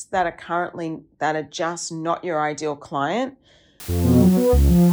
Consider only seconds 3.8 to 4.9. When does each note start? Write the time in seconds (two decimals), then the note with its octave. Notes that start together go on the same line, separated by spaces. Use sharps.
3.88 F2
4.04 B2
4.21 F#3
4.37 B3
4.53 C#2
4.69 F3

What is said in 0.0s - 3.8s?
that are currently, that are just not your ideal client,